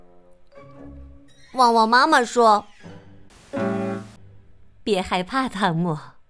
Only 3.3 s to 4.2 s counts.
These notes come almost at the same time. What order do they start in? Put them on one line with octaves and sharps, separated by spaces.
C#4 A2 G3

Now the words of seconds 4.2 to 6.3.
：“别害怕，汤姆，